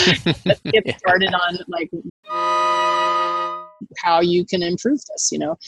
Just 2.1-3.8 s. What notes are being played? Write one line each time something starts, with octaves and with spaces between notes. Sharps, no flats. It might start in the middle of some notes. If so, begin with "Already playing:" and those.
F3 D#5 B5 D#6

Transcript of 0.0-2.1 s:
Get started on like